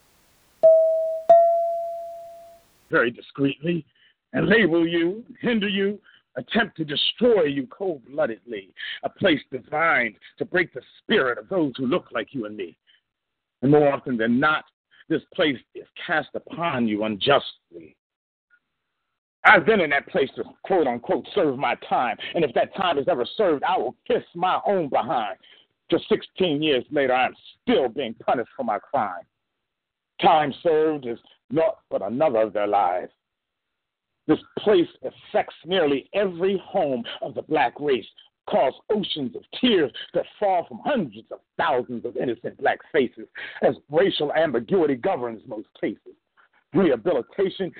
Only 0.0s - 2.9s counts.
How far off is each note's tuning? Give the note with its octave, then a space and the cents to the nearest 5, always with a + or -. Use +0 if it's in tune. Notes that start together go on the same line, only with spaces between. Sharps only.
E5 -35
E5 +45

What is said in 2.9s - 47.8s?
very discreetly, and label you, hinder you, attempt to destroy you cold bloodedly, a place designed to break the spirit of those who look like you and me. And more often than not, this place is cast upon you unjustly. I've been in that place to quote unquote serve my time, and if that time is ever served, I will kiss my own behind. Just 16 years later, I'm still being punished for my crime. Time served is not but another of their lives. This place affects nearly every home of the black race, cause oceans of tears that fall from hundreds of thousands of innocent black faces as racial ambiguity governs most cases. Rehabilitation